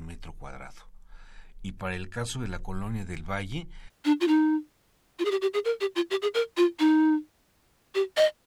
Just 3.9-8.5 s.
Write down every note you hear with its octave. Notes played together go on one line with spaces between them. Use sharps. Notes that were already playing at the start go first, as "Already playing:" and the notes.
D4
F4
D#4
F4
G#4
G4
G4
G#4
A#4
G4
F4
G4
G#4
A#4
F4
D#4
G4
D#5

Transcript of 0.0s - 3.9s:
metro cuadrado. Y para el caso de la colonia del Valle,